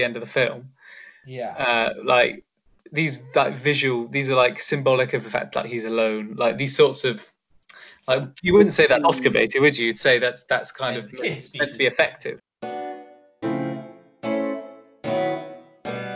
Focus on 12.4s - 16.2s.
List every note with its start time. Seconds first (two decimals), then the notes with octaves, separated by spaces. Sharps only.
12.62 B3 D4 F#4
13.42 C#3 F3 A3 C4 E4
14.23 A3 C#4 E4 A4 C5
15.04 D#3 F#3 B3 E4
15.85 B2 G3 B3